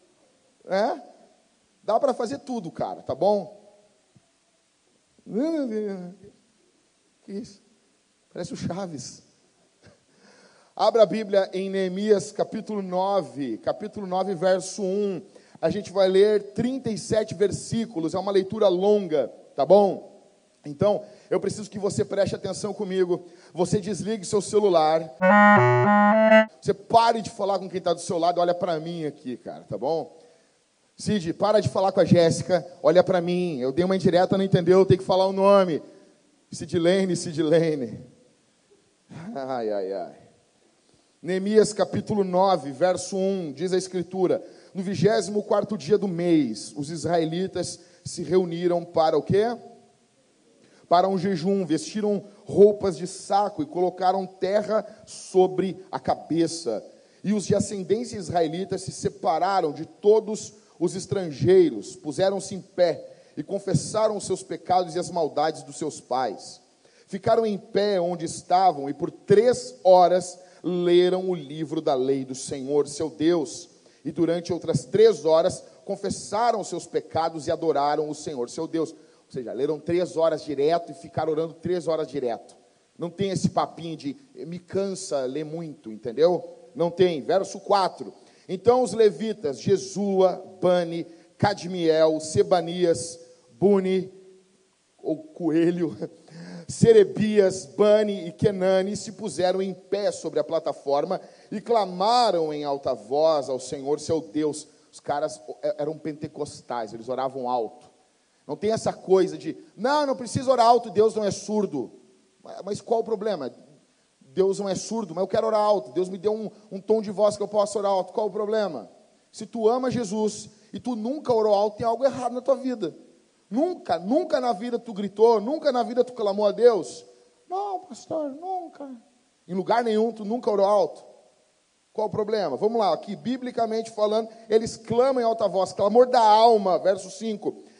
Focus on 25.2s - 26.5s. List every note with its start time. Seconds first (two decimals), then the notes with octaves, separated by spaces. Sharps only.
25.22 F#3
25.30 G#3
25.57 B2
25.85 G#3
26.12 A3
26.30 A3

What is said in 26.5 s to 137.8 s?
Você pare de falar com quem está do seu lado. Olha para mim aqui, cara, tá bom? Cid, para de falar com a Jéssica. Olha para mim. Eu dei uma indireta, não entendeu? Tem que falar o nome. Sidlane, Sidlane. Ai, ai, ai. Neemias capítulo 9, verso 1, diz a escritura: No vigésimo quarto dia do mês, os israelitas se reuniram para o quê? Para um jejum, vestiram roupas de saco e colocaram terra sobre a cabeça. E os de ascendência israelita se separaram de todos os estrangeiros, puseram-se em pé e confessaram os seus pecados e as maldades dos seus pais. Ficaram em pé onde estavam e por três horas leram o livro da lei do Senhor, seu Deus. E durante outras três horas confessaram os seus pecados e adoraram o Senhor, seu Deus. Ou seja, leram três horas direto e ficaram orando três horas direto. Não tem esse papinho de me cansa ler muito, entendeu? Não tem. Verso 4. Então os levitas, Jesua, Bani, Cadmiel, Sebanias, Buni, ou Coelho, Serebias, Bani e Kenani se puseram em pé sobre a plataforma e clamaram em alta voz ao Senhor seu Deus. Os caras eram pentecostais, eles oravam alto. Não tem essa coisa de, não, não precisa orar alto, Deus não é surdo. Mas qual o problema? Deus não é surdo, mas eu quero orar alto. Deus me deu um, um tom de voz que eu possa orar alto. Qual o problema? Se tu ama Jesus e tu nunca orou alto, tem algo errado na tua vida. Nunca, nunca na vida tu gritou, nunca na vida tu clamou a Deus. Não, pastor, nunca. Em lugar nenhum tu nunca orou alto. Qual o problema? Vamos lá, aqui, biblicamente falando, eles clamam em alta voz, clamor da alma, verso 5.